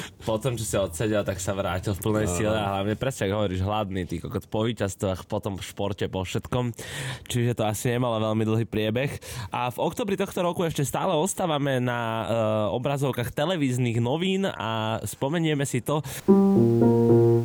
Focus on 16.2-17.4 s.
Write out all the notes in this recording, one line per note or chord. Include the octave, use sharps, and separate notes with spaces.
G3
A#2
A#2 A#3 A#4
A#2